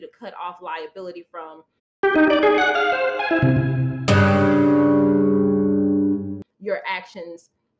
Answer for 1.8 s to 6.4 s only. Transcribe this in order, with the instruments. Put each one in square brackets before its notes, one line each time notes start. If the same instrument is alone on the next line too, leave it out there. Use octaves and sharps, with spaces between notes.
[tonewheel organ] G4
D#4
D5
G#4
F#5
F5
C5
G#5
E4
C3
[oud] G2 C#3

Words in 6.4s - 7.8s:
your actions